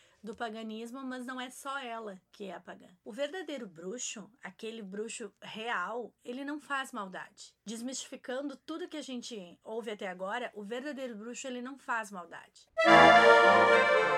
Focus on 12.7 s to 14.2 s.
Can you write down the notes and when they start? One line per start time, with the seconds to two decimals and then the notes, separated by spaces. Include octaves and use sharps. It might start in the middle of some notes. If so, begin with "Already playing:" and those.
12.78 E5
12.86 E2 E3 A3 E4 D5 F5
13.14 A#4 D5
13.43 A2 G3 C4 F4
13.72 C5
13.83 D5
13.94 A4 C5
14.01 D3 F3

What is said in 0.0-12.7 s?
do paganismo, mas não é só ela que é a pagã. O verdadeiro bruxo, aquele bruxo real, ele não faz maldade. Desmistificando tudo que a gente ouve até agora, o verdadeiro bruxo ele não faz maldade,